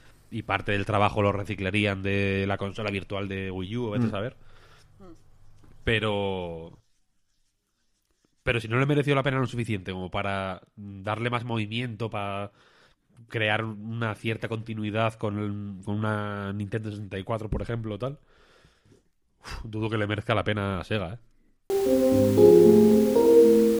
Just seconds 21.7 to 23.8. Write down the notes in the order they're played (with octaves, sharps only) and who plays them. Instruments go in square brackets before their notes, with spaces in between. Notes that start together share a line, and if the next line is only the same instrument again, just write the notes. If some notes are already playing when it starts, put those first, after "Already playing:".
Already playing: [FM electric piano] G4
[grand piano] C4
G#2
[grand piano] F3 [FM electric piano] G#4
[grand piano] A3
C4
[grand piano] E4 [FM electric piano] A#4
[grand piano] A3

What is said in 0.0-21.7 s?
y parte del trabajo lo reciclarían de la consola virtual de Wii U, vete a saber. Pero. Pero si no le mereció la pena lo suficiente como para darle más movimiento, para crear una cierta continuidad con, el- con una Nintendo 64, por ejemplo, tal, dudo que le merezca la pena a Sega, ¿eh?